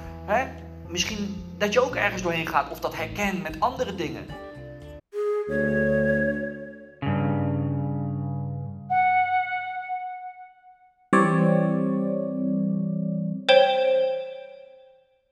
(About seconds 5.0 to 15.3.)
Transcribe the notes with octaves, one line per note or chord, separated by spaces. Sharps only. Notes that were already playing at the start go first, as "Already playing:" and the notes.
G#4
D2 C#5
G2 C#3
F#5
E3 G3 C4 C#5 D5
C5 C#5 G5 E7 G7